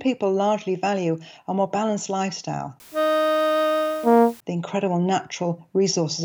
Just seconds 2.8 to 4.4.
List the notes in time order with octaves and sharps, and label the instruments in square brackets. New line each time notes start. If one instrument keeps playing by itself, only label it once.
[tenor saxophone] D#4
[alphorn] A#3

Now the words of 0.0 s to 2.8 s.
people largely value a more balanced lifestyle,